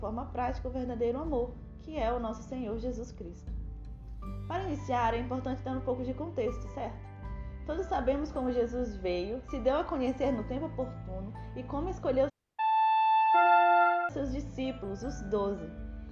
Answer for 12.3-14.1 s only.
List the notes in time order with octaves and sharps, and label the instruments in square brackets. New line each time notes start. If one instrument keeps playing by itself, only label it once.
[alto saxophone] A5
[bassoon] F4 [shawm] F5